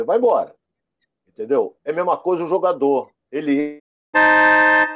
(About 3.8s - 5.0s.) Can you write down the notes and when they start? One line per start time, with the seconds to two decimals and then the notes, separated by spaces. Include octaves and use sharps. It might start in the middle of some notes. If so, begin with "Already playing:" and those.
4.15 D#4 C5 A5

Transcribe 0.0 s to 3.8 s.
vai embora. Entendeu? É a mesma coisa o jogador. Ele